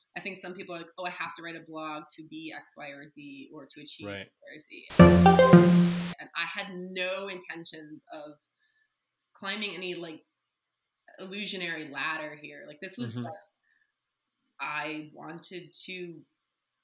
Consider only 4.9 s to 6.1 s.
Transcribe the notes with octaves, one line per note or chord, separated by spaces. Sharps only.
F2 F3 D5
G4
C5
F3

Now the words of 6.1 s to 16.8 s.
And I had no intentions of climbing any like illusionary ladder here. Like this was mm-hmm. just I wanted to